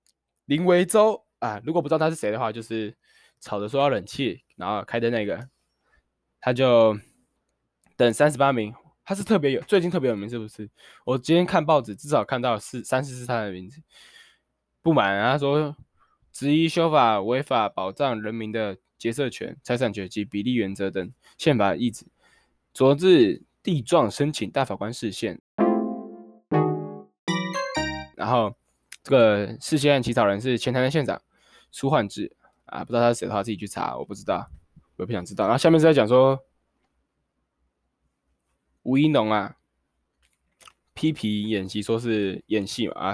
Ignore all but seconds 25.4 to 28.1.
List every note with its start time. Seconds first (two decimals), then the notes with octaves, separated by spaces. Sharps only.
25.58 G#3 A3 C4 E4 F4 G4
26.51 D3 D#3 G#3 D4 F#4 G#4
27.28 E3 F#3 B5 D6 A#6
27.53 C5 C#5 C7
27.75 C#2 D#4 G5 A#5 A#6 D7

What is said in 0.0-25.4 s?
林维洲啊，如果不知道他是谁的话，就是吵着说要冷气，然后开的那个，他就等三十八名。他是特别有，最近特别有名，是不是？我今天看报纸，至少看到四三四是他的名字。不满啊，他说质疑修法违法保障人民的结社权、财产权及比例原则等宪法意志，昨日递状申请大法官释宪。